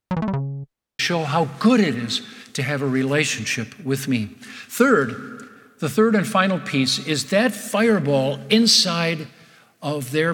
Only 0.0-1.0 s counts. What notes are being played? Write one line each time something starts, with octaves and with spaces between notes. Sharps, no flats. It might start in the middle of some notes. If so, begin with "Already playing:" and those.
F#3
E3
A3
G3
C#3